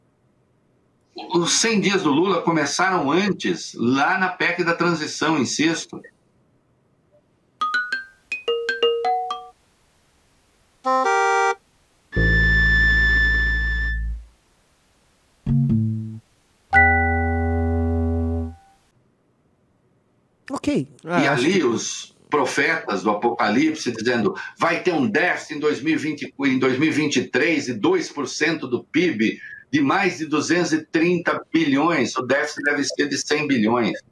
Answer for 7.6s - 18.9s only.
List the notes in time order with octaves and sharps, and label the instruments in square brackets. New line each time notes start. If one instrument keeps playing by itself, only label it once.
[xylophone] D#6
F#6
G6
D#7
A#4
G6
A#4
F#5
D6
[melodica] C4
G4 A#4
[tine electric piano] A1 [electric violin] A6
[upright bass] C#3 A#3
A2
[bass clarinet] E2 [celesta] G5 F#6 B6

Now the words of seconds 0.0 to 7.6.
os 100 dias do Lula começaram antes, lá na PEC da transição, insisto.